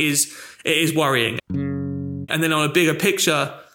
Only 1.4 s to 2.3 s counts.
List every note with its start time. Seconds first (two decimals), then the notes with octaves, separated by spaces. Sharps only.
1.50 F#2 C#3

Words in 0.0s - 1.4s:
is it is worrying.